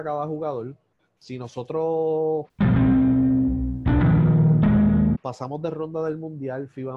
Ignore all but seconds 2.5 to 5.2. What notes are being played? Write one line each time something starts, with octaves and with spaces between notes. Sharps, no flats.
B2 F3 G3
B1 C4
B1 C4 D4
A#2 D#3 F3
D#1 G#3 A#3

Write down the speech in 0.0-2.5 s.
a cada jugador. si nosotros